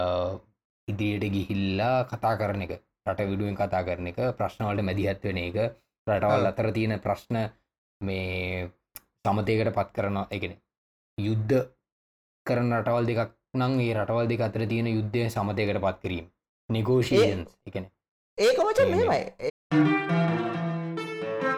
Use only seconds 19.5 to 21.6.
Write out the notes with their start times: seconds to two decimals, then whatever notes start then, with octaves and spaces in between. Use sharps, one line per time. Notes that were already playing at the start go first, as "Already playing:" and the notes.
19.71 D3
19.85 G4
20.09 E3
20.28 A2
20.54 E3
20.97 A4
21.22 A2
21.41 C4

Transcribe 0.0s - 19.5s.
ඉදිරියට ගිහිල්ලා කතා කරන එක. රට විඩුවෙන් කතා කරන එක. ප්‍රශ්නවලට මැදිහත් වෙන එක. රටවල්. අතර තියෙන ප්‍රශ්න මේ සමතයකට පත් කරන එකන. යුද්ධ කරන රටවල් දෙකක් නං ඒ රටවල් දෙක අතර තියෙන යුද්ධය සමතයකට පත් කිරීම. නිගෝෂයන්ස් එකන ඒක වචන් මේ- මෙමයි